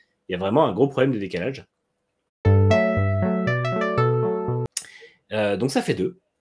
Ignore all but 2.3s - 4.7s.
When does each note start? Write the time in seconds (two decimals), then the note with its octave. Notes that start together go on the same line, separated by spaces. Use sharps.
2.45 G2 A4
2.70 F#3 A3 E5
2.97 G2
3.22 F#3 A3
3.47 B2 D5
3.65 E5
3.72 F#3 A3
3.81 D5
3.97 B2 A4
4.23 F#3 A3
4.48 B2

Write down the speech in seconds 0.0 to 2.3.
y a vraiment un gros problème de décalage.